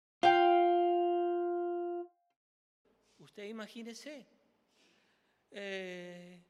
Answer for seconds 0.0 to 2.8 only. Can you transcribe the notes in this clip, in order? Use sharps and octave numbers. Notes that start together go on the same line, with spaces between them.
F4 F5 G5